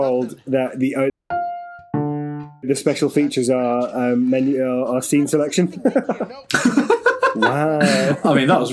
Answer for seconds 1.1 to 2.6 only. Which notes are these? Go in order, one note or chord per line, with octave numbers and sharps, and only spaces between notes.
F5
D3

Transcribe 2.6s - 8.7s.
the special features are um, menu uh, are scene selection. wow! I mean, that was